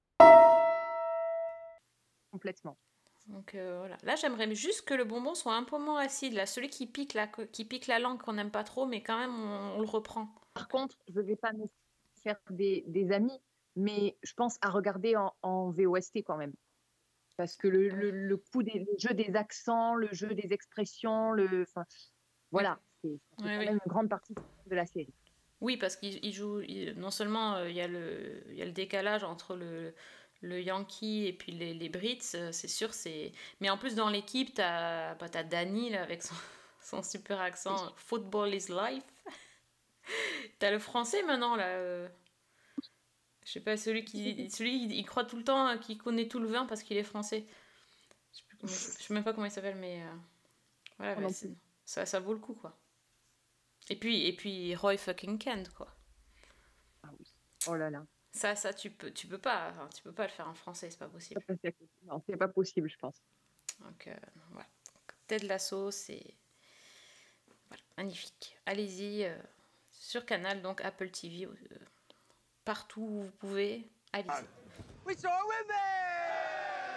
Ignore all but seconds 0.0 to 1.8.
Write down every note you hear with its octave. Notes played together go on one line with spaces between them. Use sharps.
E5 A#5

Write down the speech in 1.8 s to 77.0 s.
Complètement. Donc euh, voilà. Là, j'aimerais juste que le bonbon soit un peu moins acide, là, celui qui pique la, qui pique la langue qu'on n'aime pas trop, mais quand même on, on le reprend. Par contre, je ne vais pas me faire des, des amis, mais je pense à regarder en, en VOST quand même. Parce que le, le, le coup des le jeu des accents, le jeu des expressions, le, enfin, voilà, c'est c'est Oui, quand oui. même une grande partie de la série. Oui, parce qu'il il joue. il- non seulement euh, il y, a le- il y a le décalage entre le, le Yankee et puis les, les Brits, euh, c'est sûr. c'est Mais en plus, dans l'équipe, t'as bah, t'as Danny là, avec son, son super accent Football is life. t'as le français maintenant là. euh, Je sais pas, celui qui. Celui, il, croit tout le temps euh, qu'il connaît tout le vin parce qu'il est français. Je sais, plus comment il s'appelle- je sais même pas comment il s'appelle, mais. euh, Voilà, ça, ça vaut le coup quoi. Et puis, et puis Roy fucking Kent, quoi. Oh là là, Ça, ça, tu peux, tu peux pas, enfin, tu peux pas le faire en français, c'est pas possible. non, c'est pas possible, je pense. Donc, euh, voilà. Ted Lasso, c'est voilà, magnifique. Allez-y euh, sur Canal, donc Apple TV. euh, partout où vous pouvez. Allez. We saw women!